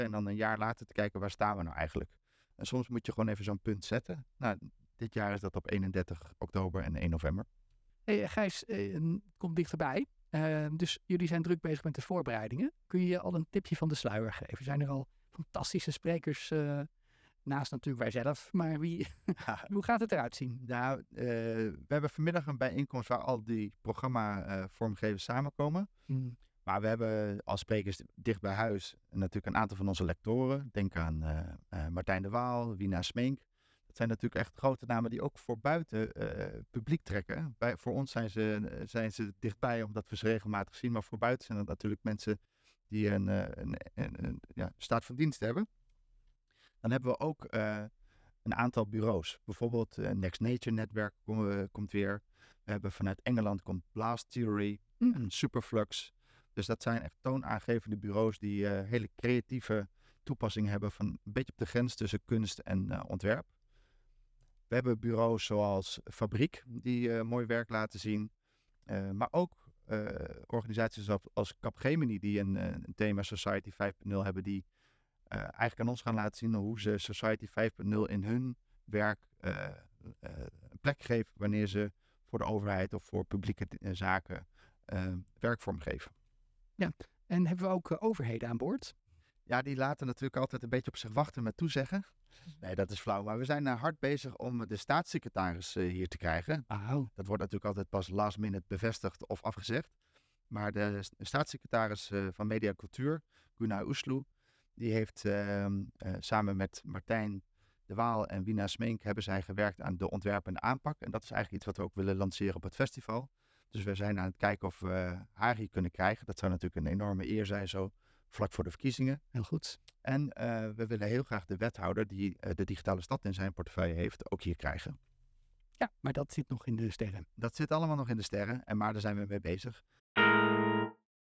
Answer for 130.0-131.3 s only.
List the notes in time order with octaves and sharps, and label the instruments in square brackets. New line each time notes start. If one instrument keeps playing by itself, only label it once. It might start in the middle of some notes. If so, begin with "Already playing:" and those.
[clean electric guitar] A2 G#3 A#4